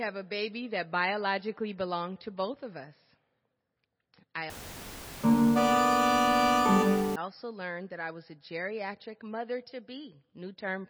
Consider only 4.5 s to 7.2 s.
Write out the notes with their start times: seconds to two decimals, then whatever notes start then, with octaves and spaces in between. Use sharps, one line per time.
5.23 D3 A#3
5.56 B3 D5
6.65 G3 A4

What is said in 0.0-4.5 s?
have a baby that biologically belonged to both of us. I